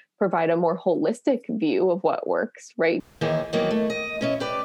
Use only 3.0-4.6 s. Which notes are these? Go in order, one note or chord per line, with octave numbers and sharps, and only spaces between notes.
D#2 D#3 E3 E4 G#4
D#3 E3 F#3 G3 A#3 B3
A3
D#5
B2 C#4 E4
G4 B4 D5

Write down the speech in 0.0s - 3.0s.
provide a more holistic view of what works, right?